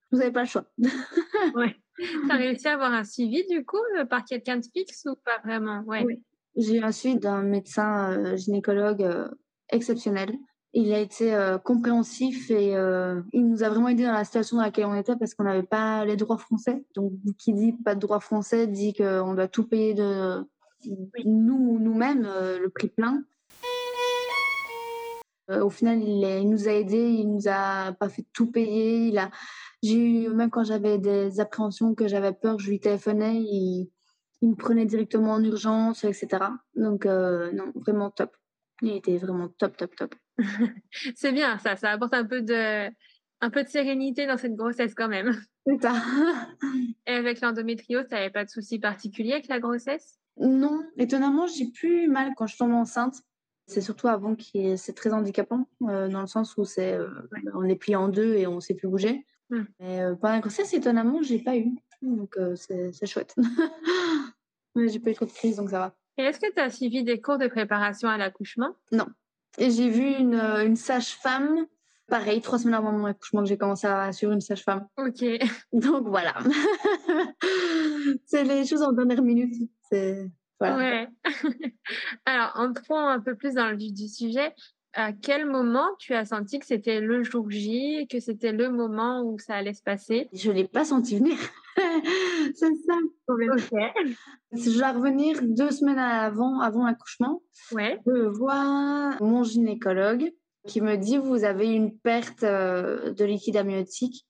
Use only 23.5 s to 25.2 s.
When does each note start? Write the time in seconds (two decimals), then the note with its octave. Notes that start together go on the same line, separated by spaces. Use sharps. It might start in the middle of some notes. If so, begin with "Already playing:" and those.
23.63 B4
23.96 B4
24.31 C#6
24.67 A#4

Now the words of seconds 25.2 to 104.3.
au final, il, nous a aidés, il nous a pas fait tout payer. Il a, j'ai eu même quand j'avais des appréhensions, que j'avais peur, je lui téléphonais, il, il me prenait directement en urgence, etc. Donc, non, vraiment top. Il était vraiment top, top, top. c'est bien ça, ça apporte un peu de, un peu de sérénité dans cette grossesse quand même. C'est ça. Et avec l'endométriose, tu n'avais pas de soucis particuliers avec la grossesse? Non, étonnamment, j'ai plus mal quand je tombe enceinte. C'est surtout avant que c'est très handicapant, euh, dans le sens où c'est, euh, on est plié en deux et on ne sait plus bouger. Hum. Mais euh, pendant la grossesse, étonnamment, j'ai pas eu. Donc c'est chouette. Mais j'ai pas eu trop de crise, donc ça va. Et est-ce que tu as suivi des cours de préparation à l'accouchement? Non. Et j'ai vu une, euh, une sage-femme, pareil, trois semaines avant mon accouchement, que j'ai commencé à suivre une sage-femme. Ok. Donc voilà. c'est les choses en dernière minute. C'est. Voilà. Ouais. Alors, entrons un peu plus dans le vif du sujet. À quel moment tu as senti que c'était le jour J, que c'était le moment où ça allait se passer? Je ne l'ai pas senti venir. c'est ça le problème. Je dois revenir deux semaines avant, avant l'accouchement. Ouais. Je vois mon gynécologue qui me dit vous avez une perte euh, de liquide amniotique.